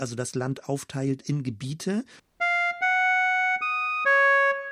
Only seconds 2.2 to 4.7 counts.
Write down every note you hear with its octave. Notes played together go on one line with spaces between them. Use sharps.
F5
F#5
D#6
C#5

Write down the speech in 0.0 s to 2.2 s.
also das Land aufteilt in Gebiete